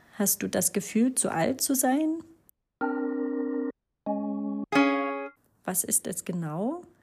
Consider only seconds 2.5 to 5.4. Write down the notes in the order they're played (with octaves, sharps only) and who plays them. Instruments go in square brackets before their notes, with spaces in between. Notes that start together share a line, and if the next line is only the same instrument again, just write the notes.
[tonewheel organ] C4 D4 A#4
G#3 C#4
[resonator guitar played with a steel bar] C#4 G#4 [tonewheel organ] F5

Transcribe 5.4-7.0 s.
Was ist es genau?